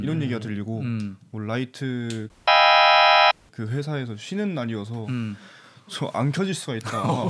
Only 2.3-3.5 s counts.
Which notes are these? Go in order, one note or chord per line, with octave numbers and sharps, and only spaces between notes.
D#5 F5 G5 G#5 B5 E6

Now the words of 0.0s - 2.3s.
이런 얘기가 들리고 음. 뭐 라이트